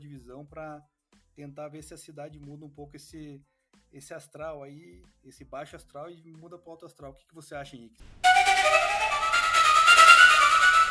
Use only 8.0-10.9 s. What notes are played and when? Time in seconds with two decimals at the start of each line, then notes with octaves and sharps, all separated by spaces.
8.24 F#5
8.35 G5
8.46 G5
8.56 G5
8.64 D#5
8.72 E5
8.81 F5
8.89 G#5
9.00 A5
9.11 D6
9.21 E6
9.32 F6
9.43 E6
9.54 E6
9.64 D#6
9.75 E6
9.86 F6
9.97 E6
10.07 F6
10.18 F#6
10.29 D#6
10.40 D6
10.50 E6
10.61 F#6
10.73 E6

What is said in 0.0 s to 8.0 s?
divisão para tentar ver se a cidade muda um pouco esse, esse astral aí, esse baixo astral e muda para alto astral. O que, que você acha, Henrique?